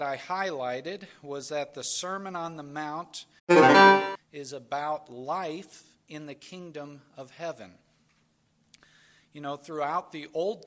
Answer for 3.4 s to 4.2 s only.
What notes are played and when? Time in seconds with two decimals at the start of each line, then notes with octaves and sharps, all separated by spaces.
3.50 F3
3.56 D#3
3.62 C3
3.68 D3
3.74 G3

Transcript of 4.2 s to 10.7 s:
is about life in the kingdom of heaven. You know, throughout the Old